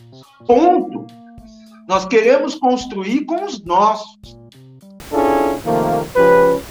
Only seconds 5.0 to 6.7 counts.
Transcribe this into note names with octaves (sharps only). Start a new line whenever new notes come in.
C#4 D4 E4 F4 G#4 A4
C3 D#3 F3 A3 A#3
C#2 F3 C#4 G4 B4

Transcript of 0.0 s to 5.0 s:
Ponto. Nós queremos construir com os nossos.